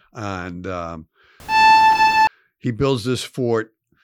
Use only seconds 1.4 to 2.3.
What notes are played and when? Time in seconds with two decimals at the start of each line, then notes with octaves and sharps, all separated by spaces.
1.51 A5
1.94 A5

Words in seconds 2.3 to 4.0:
he builds this fort.